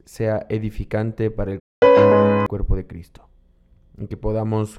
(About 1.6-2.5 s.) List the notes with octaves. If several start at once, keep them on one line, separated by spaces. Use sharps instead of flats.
C#4 B4
G#2
G#3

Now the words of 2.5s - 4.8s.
cuerpo de Cristo. Que podamos